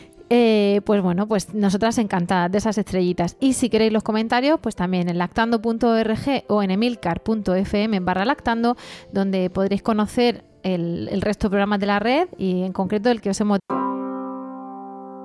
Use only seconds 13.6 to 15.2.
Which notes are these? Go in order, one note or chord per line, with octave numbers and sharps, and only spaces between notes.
G3 C4